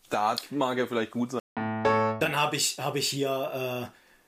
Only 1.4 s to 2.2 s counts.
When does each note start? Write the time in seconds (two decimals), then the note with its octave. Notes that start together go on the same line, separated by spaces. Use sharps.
1.57 A2
1.85 A2 A4 C#5